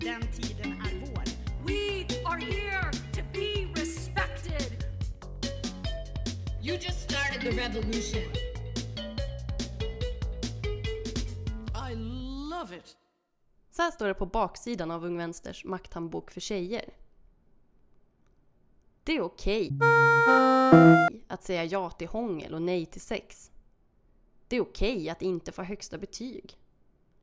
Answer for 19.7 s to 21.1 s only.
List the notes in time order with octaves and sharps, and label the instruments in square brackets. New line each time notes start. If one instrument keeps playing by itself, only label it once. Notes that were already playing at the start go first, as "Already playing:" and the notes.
Already playing: [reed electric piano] C#3
[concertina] A#4
C4
[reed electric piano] E3 E4 [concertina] F5